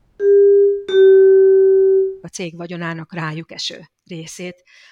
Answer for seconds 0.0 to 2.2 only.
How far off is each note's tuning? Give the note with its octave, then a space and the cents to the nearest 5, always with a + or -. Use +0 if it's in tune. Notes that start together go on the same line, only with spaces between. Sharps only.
G4 +40
G4 -35